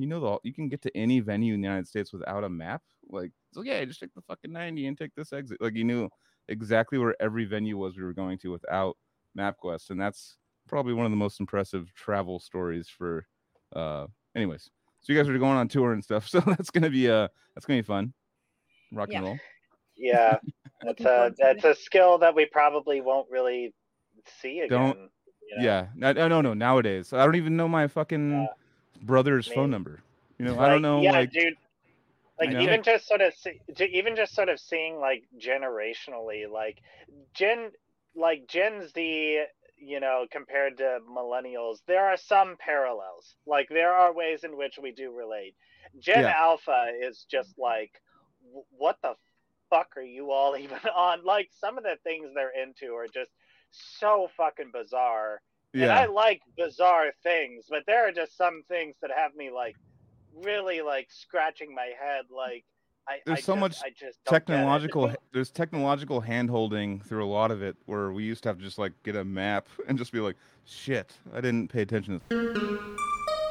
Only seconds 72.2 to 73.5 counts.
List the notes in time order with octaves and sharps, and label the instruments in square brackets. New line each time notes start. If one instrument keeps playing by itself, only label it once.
[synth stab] A#3
G#3
D6
D#5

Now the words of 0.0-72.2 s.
You know the you can get to any venue in the United States without a map. Like, so yeah, just take the fucking 90 and take this exit. Like you knew exactly where every venue was we were going to without MapQuest. And that's probably one of the most impressive travel stories for uh anyways. So you guys are going on tour and stuff. So that's gonna be uh that's gonna be fun. Rock Yeah. and roll. Yeah, that's a that's a skill that we probably won't really see again. Don't- you know? Yeah. No, no, no, no. Nowadays. I don't even know my fucking Yeah. brother's I phone number. You know, I don't know Yeah, like dude. Like even just sort of see, even just sort of seeing like generationally, like Gen, like Gen Z, you know, compared to millennials, there are some parallels. Like there are ways in which we do relate. Gen Yeah. Alpha is just like, what the fuck are you all even on? Like some of the things they're into are just so fucking bizarre. And I like bizarre things, but there are just some things that have me like really like scratching my head. Like I, There's I so just, much I just don't get it. technological there's technological handholding through a lot of it where we used to have to just like get a map and just be like shit i didn't pay attention to